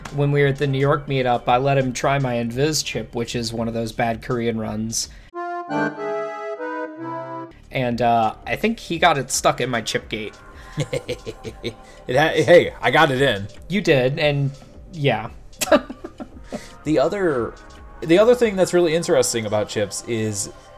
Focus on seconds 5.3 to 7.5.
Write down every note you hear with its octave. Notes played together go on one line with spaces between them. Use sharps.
F4
G#2 D#3 A3 D4 G5 F#6
G#4 E5
D#4 B4
C3 E4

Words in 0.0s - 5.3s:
when we were at the New York meetup, I let him try my Invis chip, which is one of those bad Korean runs,